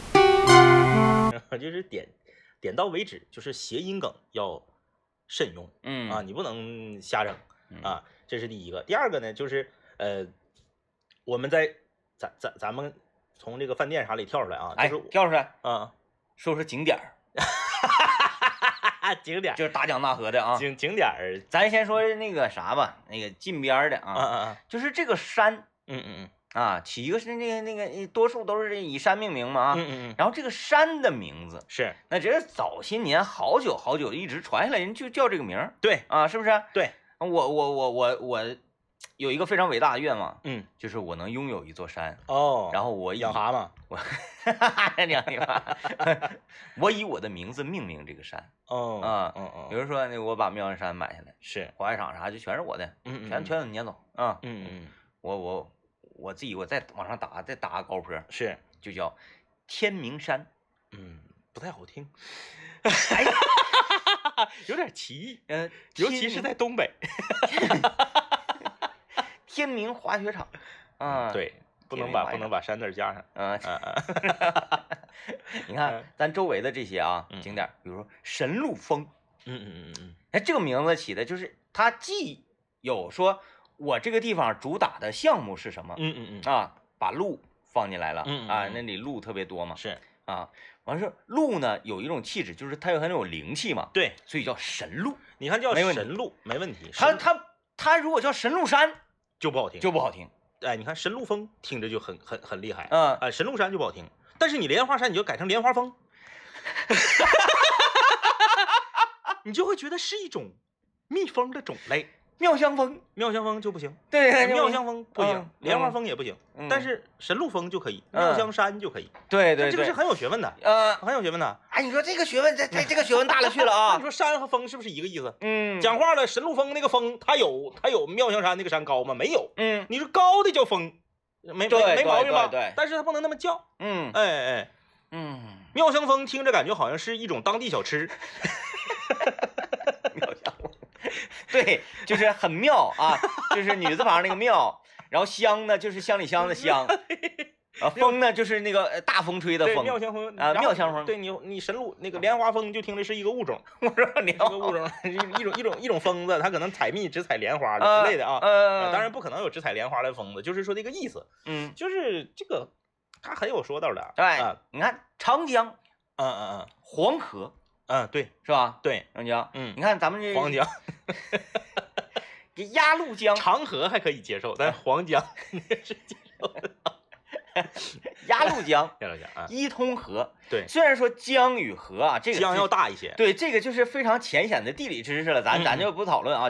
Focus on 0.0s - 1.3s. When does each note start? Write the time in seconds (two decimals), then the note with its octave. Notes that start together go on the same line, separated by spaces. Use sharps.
0.15 F#4 G4
0.47 C3 F4 F#5 C6
0.91 A3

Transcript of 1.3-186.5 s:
就是点点到为止，就是谐音梗要慎用嗯。啊，你不能瞎整。嗯。啊，这是第一个。第二个呢，就是呃，我们在咱咱咱们从这个饭店啥里跳出来啊，哎就是跳出来。啊，说说景点儿，景点就是大江大河的啊。景景点儿，咱先说那个啥吧，那个近边儿的啊啊，啊啊，就是这个山嗯嗯嗯啊，起一个是那个那个，多数都是以山命名嘛啊。嗯嗯嗯嗯，然后这个山的名字，是那这是早些年好久好久一直传下来，人就叫这个名儿对啊，是不是？对，我我我我我有一个非常伟大的愿望，嗯。就是我能拥有一座山，哦，然后我养蛤蟆。我，两句话，我以我的名字命名这个山。哦啊嗯嗯。比如说，那我把妙音山买下来，是。滑雪场啥就全是我的，嗯嗯全全都撵走啊。嗯嗯我我我自己我再往上打，再打个高坡，是。就叫天明山。嗯不太好听，哎，有点奇异，嗯，尤其是在东北，天明滑雪场。啊。，对，不能把不能把山字儿加上，嗯、嗯嗯你看嗯。咱周围的这些啊嗯。景点，比如说神鹿峰，嗯嗯嗯嗯。哎，这个名字起的就是它既有说我这个地方主打的项目是什么嗯嗯嗯。啊，把鹿放进来了啊，嗯嗯。嗯那里鹿特别多嘛。是。啊，完事鹿呢有一种气质，就是它有很有灵气嘛，对，所以叫神鹿。你看叫神鹿没问题，它它它如果叫神鹿山就不好听，就不好听，哎，你看神鹿峰听着就很很很厉害，嗯。啊，神鹿山就不好听，但是你莲花山你就改成莲花峰，你就会觉得是一种蜜蜂的种类。妙香风，妙香风就不行，对，妙香风不行嗯，莲花风也不行，嗯但是神鹿峰就可以，嗯妙香山就可以。对对对这个是，很有学问的，呃，很有学问的。哎，你说这个学问，这这这个学问大了去了啊 你，说山和峰是不是一个意思？嗯，讲话了，神鹿峰那个峰，它有它有妙香山那个山高吗？没有。嗯你说高的叫峰，没对没没毛病吧？对但是它不能那么叫。嗯哎哎，嗯，妙香风听着感觉好像是一种当地小吃。妙香峰，对，就是很妙啊，就是女字旁那个妙，然后香呢就是乡里乡的乡，啊，风呢就是那个呃大风吹的，风，妙香风啊妙香风。对你你神鹿那个莲花风就听的是一个物种， 我说你一个物种，一一种一种一种疯子，他可能采蜜只采莲花的呃之类的啊。呃，当然不可能有只采莲花的疯子，就是说这个意思，嗯，就是这个他很有说道的。对啊，，你看长江、嗯嗯。黄河嗯嗯，对。是吧？对，长江，嗯。你，看咱们这黄江、这鸭绿江，长河还可以接受，但是黄江 那是接受不了。鸭绿 江、鸭绿江啊，伊通河，对，虽然说江与河啊，这个江要大一些。对，这个就是非常浅显的地理知识了，咱嗯。咱就不讨论啊。